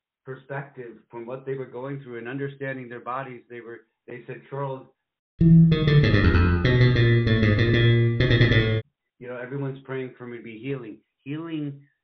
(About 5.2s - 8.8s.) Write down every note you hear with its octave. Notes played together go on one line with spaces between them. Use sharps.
E3
D#3
D3
G#2
G2
E2
F2
B2
B2
A#2
A2
G#2
A#2
A#2
B2
A#2
A#2
A2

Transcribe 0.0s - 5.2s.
perspective, from what they were going through and understanding their bodies, they were, they said, Charles,